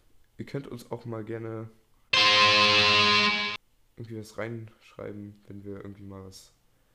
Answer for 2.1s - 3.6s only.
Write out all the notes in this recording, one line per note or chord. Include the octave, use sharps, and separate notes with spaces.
G#3 C5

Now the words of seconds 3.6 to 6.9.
irgendwie was reinschreiben, wenn wir irgendwie mal was